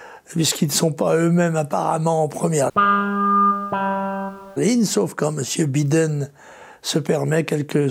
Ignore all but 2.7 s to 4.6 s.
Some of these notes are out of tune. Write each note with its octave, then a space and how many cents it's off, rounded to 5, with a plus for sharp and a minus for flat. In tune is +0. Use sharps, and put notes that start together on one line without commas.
G3 +45
G3 -10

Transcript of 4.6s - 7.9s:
ligne, sauf quand M. Biden se permet quelques